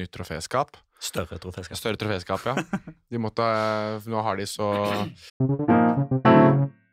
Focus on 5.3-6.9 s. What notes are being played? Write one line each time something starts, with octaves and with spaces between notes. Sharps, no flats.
C3
C#3
D3
A#2 C#3 F3 A#3 D#4
C#3
C3
A2 C3 F#3 A3 C4 E4
D3
C#3